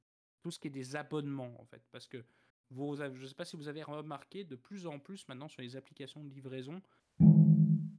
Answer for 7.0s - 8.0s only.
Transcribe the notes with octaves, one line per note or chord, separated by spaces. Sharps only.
D#3 E3 G#3